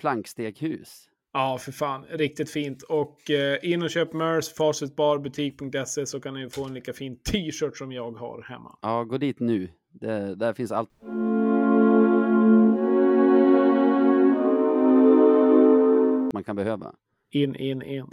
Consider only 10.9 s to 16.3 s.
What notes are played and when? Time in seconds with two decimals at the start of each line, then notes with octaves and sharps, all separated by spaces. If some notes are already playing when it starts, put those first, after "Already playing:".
11.05 A3 C#4 F4
12.72 A#3 C#4 F#4
14.40 C4 D#4 F#4 A4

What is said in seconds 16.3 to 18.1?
man kan behöva. In, in, in.